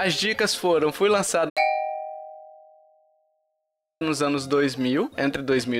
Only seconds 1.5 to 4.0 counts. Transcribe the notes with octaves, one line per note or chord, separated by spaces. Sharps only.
D#5 F#5 G5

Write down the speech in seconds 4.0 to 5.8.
nos anos 2000 entre 2000